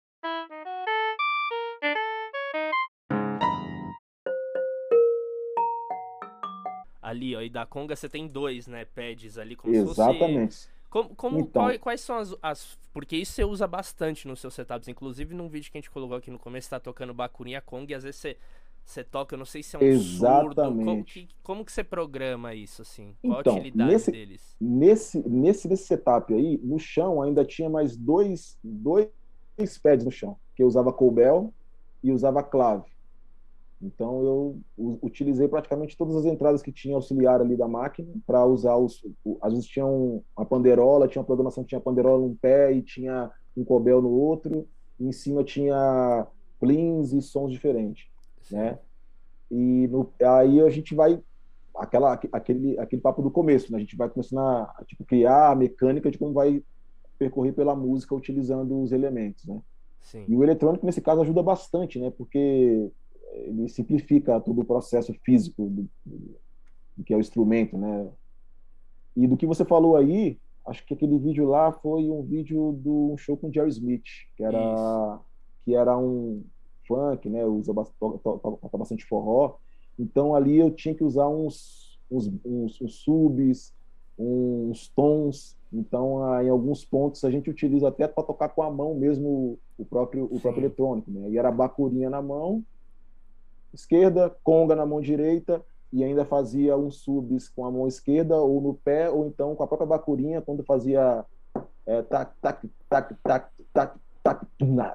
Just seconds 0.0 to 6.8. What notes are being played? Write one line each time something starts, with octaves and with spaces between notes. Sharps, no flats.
E4
D#4
F#4
A4
D6
A#4
D4
A4
C#5
D#4
C6
G#2 C#3 G#3
F#1 E2 G2 A#5 B5
C5
C5
A#4
A#5
F#5
E6
D6
F#5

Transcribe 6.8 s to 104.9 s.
ali, ó, e da conga, você tem dois, né, pads ali, como Exatamente. se fosse... Como, como então, qual, quais são as, as, Porque isso você usa bastante nos seus setups. Inclusive, num vídeo que a gente colocou aqui no começo, você tá tocando Bakurin a Kong, e às vezes você você toca, eu não sei se é um Exatamente. surdo. Como que, como que você programa isso, assim? Qual então, a utilidade nesse, deles? Nesse, nesse, nesse setup aí, no chão ainda tinha mais dois, dois pads no chão, que eu usava Colbel e usava clave. Então eu utilizei praticamente todas as entradas que tinha auxiliar ali da máquina para usar os. Às vezes tinha um, uma panderola, tinha uma programação que tinha panderola num pé e tinha um cobel no outro, e em cima tinha plins e sons diferentes né? E no, aí a gente vai aquela aquele aquele papo do começo, né? A gente vai começando a, tipo criar a mecânica de como vai percorrer pela música utilizando os elementos, né? Sim. E o eletrônico nesse caso ajuda bastante, né? Porque ele simplifica todo o processo físico do, do que é o instrumento, né? E do que você falou aí, acho que aquele vídeo lá foi um vídeo do um show com Jerry Smith, que era Isso. que era um funk, né? Usa toca bastante forró. Então ali eu tinha que usar uns uns, uns, uns subs, uns tons. Então, em alguns pontos a gente utiliza até para tocar com a mão mesmo o próprio o próprio eletrônico, né? E era bacurinha na mão esquerda, conga na mão direita e ainda fazia uns subs com a mão esquerda ou no pé, ou então com a própria bacurinha, quando fazia é, tac, tac, tac, tac, tac, tac,